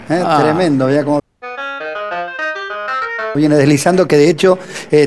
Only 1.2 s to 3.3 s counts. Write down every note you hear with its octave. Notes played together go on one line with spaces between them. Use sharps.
B3
C#4
D#3
G#3
F3
C5
D#4
G4
G#3
C4
A#4
A3